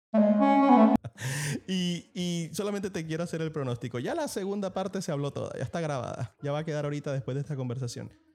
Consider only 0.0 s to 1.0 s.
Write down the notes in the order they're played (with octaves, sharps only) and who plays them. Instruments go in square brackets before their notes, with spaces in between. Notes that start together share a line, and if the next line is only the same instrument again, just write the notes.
[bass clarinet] A3
G#3
C#4
C#4
B3
A3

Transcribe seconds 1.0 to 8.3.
Y, y solamente te quiero hacer el pronóstico. Ya la segunda parte se habló toda, ya está grabada. Ya va a quedar ahorita después de esta conversación.